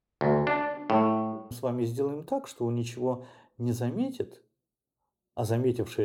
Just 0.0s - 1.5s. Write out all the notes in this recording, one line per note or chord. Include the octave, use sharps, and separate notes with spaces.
D2
D4
A2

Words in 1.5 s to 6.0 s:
с вами сделаем так, что он ничего не заметит, а заметивший